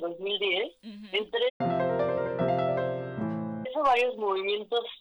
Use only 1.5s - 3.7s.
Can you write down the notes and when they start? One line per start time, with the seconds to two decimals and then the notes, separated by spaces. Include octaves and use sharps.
1.60 C3 F5
1.65 F3
1.70 E5
1.80 C5
1.89 A#4
1.99 D5
2.08 C5
2.17 A#4
2.26 C5
2.39 C3 F3 E5
2.48 F5
2.58 E5
2.68 D5
2.77 C5
3.17 A2 E3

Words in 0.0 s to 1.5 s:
2010, entre